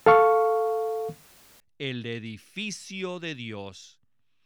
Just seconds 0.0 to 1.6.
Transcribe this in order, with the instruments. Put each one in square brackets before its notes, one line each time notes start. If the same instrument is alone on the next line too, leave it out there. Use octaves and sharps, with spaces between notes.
[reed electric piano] A4 F5 C#6